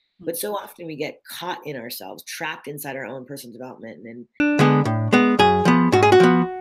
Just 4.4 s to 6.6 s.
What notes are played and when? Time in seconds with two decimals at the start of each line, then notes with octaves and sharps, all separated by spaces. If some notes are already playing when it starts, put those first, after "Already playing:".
Already playing: D4
4.59 D3 G#3 B3
4.85 A2
5.13 G#3 B3
5.39 F#2 G#4
5.65 F3 B3
5.92 G#2 F#4
6.03 G#4
6.12 F#4
6.20 F3 B3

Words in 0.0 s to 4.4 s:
But so often we get caught in ourselves, trapped inside our own personal development and